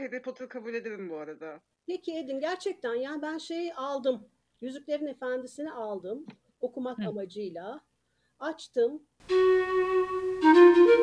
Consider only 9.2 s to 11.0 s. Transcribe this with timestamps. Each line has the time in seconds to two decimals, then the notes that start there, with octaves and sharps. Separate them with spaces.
9.29 F#4
10.42 D#4
10.53 F4
10.74 F4
10.86 A#4